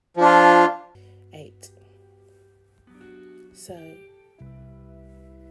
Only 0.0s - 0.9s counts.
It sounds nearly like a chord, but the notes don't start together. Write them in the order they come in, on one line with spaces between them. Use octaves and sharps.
F3 D4 F4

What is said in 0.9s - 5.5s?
8. So,